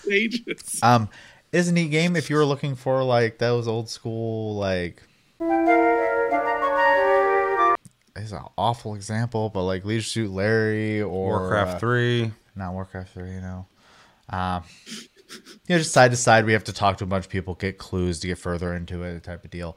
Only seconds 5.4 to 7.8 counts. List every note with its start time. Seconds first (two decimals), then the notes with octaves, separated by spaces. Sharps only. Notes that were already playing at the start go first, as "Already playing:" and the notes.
Already playing: E4
5.49 G5
5.65 A#4 F5
5.98 C#5 E5
6.29 D4 F5
6.45 A#5
6.61 C#5 C#6
6.77 A#5
6.93 G4
7.24 A#4
7.56 F4 D6